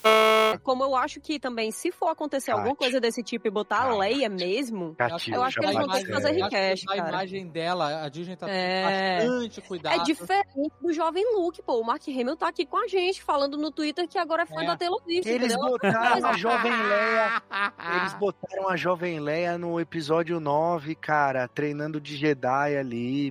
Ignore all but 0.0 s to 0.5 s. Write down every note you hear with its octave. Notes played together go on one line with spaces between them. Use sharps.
A3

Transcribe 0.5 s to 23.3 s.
É, como eu acho que também, se for acontecer Kátia. alguma coisa desse tipo e botar a Kátia. Leia mesmo, Cativo, eu acho que eles vão ter que fazer request, A cara. imagem dela, a Disney tá É. tendo bastante cuidado. é diferente do jovem Luke, pô. O Mark Hamill tá aqui com a gente, falando no Twitter que agora é fã É. da Taylor Swift, Eles entendeu? botaram a Jovem Leia. Eles botaram a Jovem Leia no episódio 9, cara, treinando de Jedi ali.